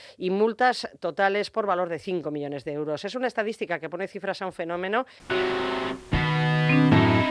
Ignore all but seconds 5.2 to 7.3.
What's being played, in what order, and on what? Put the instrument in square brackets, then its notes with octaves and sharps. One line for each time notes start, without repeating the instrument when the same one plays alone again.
[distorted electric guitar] C3 F#3 [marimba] F#4
[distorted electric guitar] B2 B3 [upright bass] D#3
[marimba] C4 D4
[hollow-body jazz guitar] F#2 A2 [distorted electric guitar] D#4 E4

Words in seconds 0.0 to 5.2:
y multas totales por valor de 5 millones de euros. Es una estadística que pone cifras a un fenómeno,